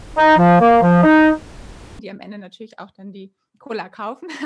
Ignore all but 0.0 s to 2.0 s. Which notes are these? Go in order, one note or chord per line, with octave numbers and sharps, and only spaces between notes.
D#4
F3
A#3
F3
D#4